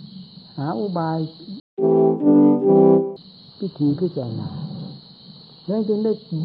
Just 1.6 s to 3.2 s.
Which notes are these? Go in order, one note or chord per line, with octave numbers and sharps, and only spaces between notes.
E3 A3 C4 G4
D3 G3 B3 D4
E3 G3 C4 G4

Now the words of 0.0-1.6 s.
หาอุบาย